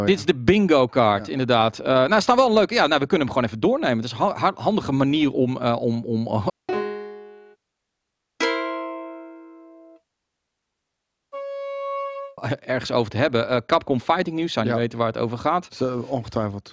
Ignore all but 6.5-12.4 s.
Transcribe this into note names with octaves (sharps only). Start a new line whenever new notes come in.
G#3 F#4
E4 A#4 C5
C#5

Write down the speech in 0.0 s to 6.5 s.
ja. Dit is de bingo kaart, Ja. inderdaad. Eh nou, staan wel een leuke. Ja, nou, we kunnen hem gewoon even doornemen. Het is een ha- ha- handige manier om, eh, om, om